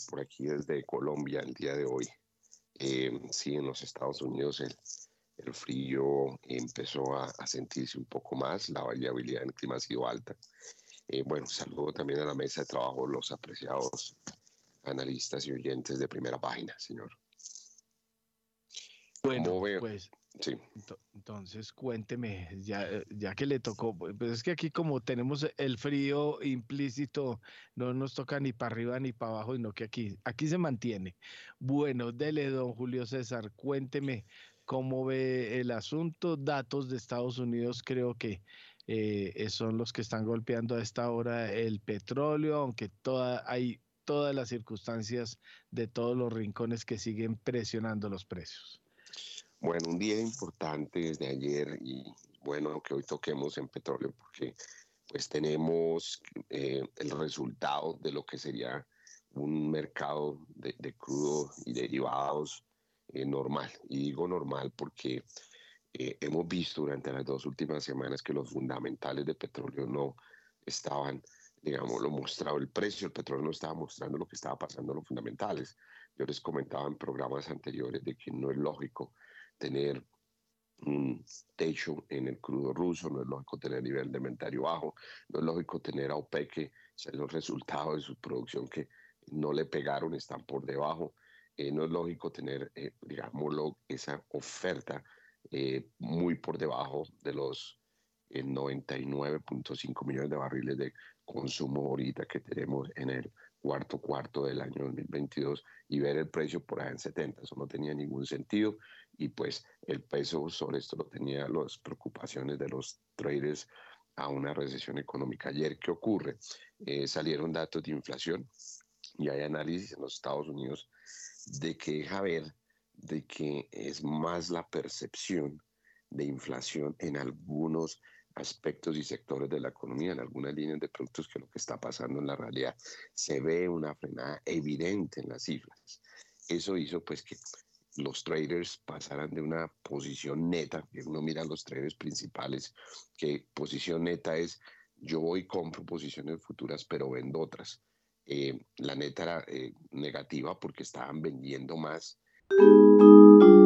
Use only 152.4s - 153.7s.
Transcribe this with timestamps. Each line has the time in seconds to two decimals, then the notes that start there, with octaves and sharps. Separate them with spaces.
152.51 G4
152.58 G#3 B3 D#4 G#4
152.99 G#3 B3 D#4 G#4
153.41 G3 D4 F4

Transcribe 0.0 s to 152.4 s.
por aquí desde Colombia el día de hoy. Eh, sí, en los Estados Unidos el, frío empezó a, sentirse un poco más, la variabilidad en el clima ha sido alta. Eh, bueno, saludo también a la mesa de trabajo los apreciados analistas y oyentes de primera página, señor. Bueno, pues Entonces, cuénteme, ya, ya que le tocó, pues es que aquí como tenemos el frío implícito, no nos toca ni para arriba ni para abajo, sino que aquí, aquí se mantiene. Bueno, dele, don Julio César, cuénteme cómo ve el asunto. Datos de Estados Unidos creo que eh, son los que están golpeando a esta hora el petróleo, aunque toda, hay todas las circunstancias de todos los rincones que siguen presionando los precios. Bueno, un día importante desde ayer y bueno que hoy toquemos en petróleo porque pues tenemos eh, el resultado de lo que sería un mercado de, crudo y derivados eh, normal. Y digo normal porque eh, hemos visto durante las dos últimas semanas que los fundamentales de petróleo no estaban, digamos, lo mostrado el precio, el petróleo no estaba mostrando lo que estaba pasando en los fundamentales. Yo les comentaba en programas anteriores de que no es lógico tener un techo en el crudo ruso, no es lógico tener nivel de inventario bajo, no es lógico tener a OPEC que los resultados de su producción que no le pegaron, están por debajo, eh, no es lógico tener, eh, esa oferta eh, muy por debajo de los 99.5 millones de barriles de consumo ahorita que tenemos en el cuarto cuarto del año 2022 y ver el precio por ahí en 70. Eso no tenía ningún sentido y pues el peso sobre esto lo tenía las preocupaciones de los traders a una recesión económica. Ayer, ¿qué ocurre? Eh, salieron datos de inflación y hay análisis en los Estados Unidos de que deja ver de que es más la percepción de inflación en algunos aspectos y sectores de la economía, en algunas líneas de productos, que lo que está pasando en la realidad. Se ve una frenada evidente en las cifras. Eso hizo pues que los traders pasaran de una posición neta, que uno mira los traders principales, que posición neta es yo voy y compro posiciones futuras, pero vendo otras. Eh, la neta era eh, negativa porque estaban vendiendo más